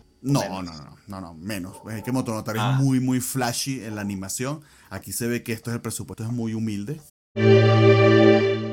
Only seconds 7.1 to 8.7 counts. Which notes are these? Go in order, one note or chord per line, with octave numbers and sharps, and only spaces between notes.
A2 G4 D5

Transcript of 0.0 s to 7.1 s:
No, no, no, no, no, menos. Es que Motonotario Ah. es muy, muy flashy en la animación. Aquí se ve que esto es el presupuesto, es muy humilde.